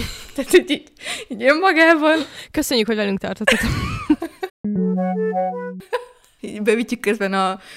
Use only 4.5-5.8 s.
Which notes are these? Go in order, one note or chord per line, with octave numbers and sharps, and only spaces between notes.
G#3
F#3 A4
C#5 F#5
A4
C#5 F#5
B4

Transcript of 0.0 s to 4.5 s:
tehát, hogy így, így önmagában. Köszönjük, hogy velünk tartottatok.